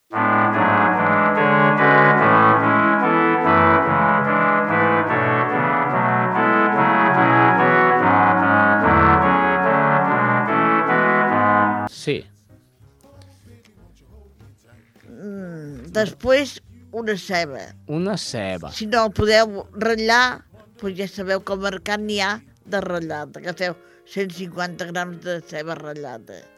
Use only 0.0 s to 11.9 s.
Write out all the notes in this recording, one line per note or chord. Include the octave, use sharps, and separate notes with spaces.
A2 G#3 B3 D4
G#2 F#3 A3 D4 G#4
E3 G#3 D4
D3 G#3 D4 G#4 C#5
D3 G#3 C#4 F#4 B4
A2 E3 A3 C#4 E4
G#3 C#4 E4
E3 B3 E4 A4
F#2 E3 A3 E4 B4
C#3 E3 G#3
E3 G#3 D4
G#2 E3 A3 E4 B4
B2 A3 D4 A4 C#5
C#3 E3 B3 D4
B2 F#3 A3
G#3 B3 E4 A4
C#3 F#3 A3 E4 G#4
B2 F#3 C#4 E4 G#4
E3 B3 F#4 C#5
G#2 F#3 C#4
G#2 G#3 C#4
E2 D3 F#3 A3 E4
F#3 C#4 G#4 C#5
D3 F#3 A3 C#4
B2 G#3 D4
E3 A3 C#4 E4 A4
E3 G#3 B3 F#4 B4
G#2 G#3 B3